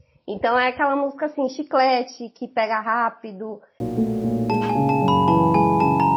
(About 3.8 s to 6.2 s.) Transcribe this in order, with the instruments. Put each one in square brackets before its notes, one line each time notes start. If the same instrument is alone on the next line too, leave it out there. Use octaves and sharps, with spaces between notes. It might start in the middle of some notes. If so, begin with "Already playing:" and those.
Already playing: [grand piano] B1 A#2 F#3
A3
A#2
[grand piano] G#3 [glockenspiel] A5
[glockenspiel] G#5
[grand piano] C#3
[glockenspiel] A5
[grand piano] F#2
[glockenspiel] B5
[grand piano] E3 [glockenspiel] A5
[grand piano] G#3 [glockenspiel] G#5
[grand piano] C#3 [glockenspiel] A5
[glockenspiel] A#5